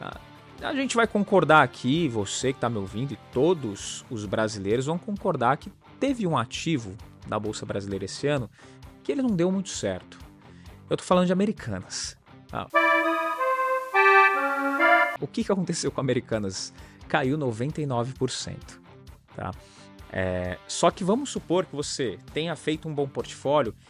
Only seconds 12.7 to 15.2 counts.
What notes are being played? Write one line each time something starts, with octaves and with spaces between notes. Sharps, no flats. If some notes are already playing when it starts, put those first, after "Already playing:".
E4 D5 D6
E4 D#6
C5
G4 G5 A5 D6
C#4
E4 D5 F5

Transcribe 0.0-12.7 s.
a gente vai concordar aqui, você que está me ouvindo e todos os brasileiros vão concordar que teve um ativo da Bolsa Brasileira esse ano que ele não deu muito certo. Eu estou falando de Americanas. Tá?